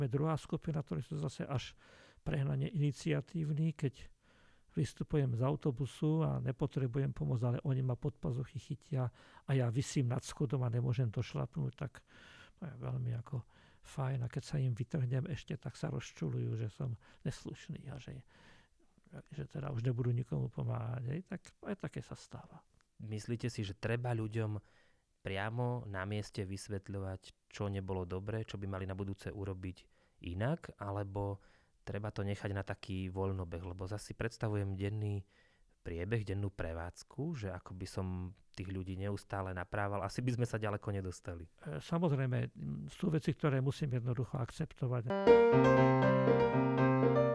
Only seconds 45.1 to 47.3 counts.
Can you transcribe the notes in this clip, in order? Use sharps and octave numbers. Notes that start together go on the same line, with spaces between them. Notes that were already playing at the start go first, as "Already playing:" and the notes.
Already playing: G3
A#3 A#4
C3
C5
C3
G3 C5
A#3
A#4
C3
C3 C5
A#3
D5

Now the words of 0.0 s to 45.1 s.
je druhá skupina, ktorí sú zase až prehnane iniciatívni, keď vystupujem z autobusu a nepotrebujem pomoc, ale oni ma pod pazuchy chytia a ja vysím nad schodom a nemôžem to tak to je veľmi ako fajn. A keď sa im vytrhnem ešte, tak sa rozčulujú, že som neslušný a že, že teda už nebudú nikomu pomáhať. Hej. Tak aj také sa stáva. Myslíte si, že treba ľuďom priamo na mieste vysvetľovať, čo nebolo dobré, čo by mali na budúce urobiť inak, alebo treba to nechať na taký voľnobeh, lebo zase predstavujem denný priebeh, dennú prevádzku, že ako by som tých ľudí neustále naprával, asi by sme sa ďaleko nedostali. E, samozrejme, sú veci, ktoré musím jednoducho akceptovať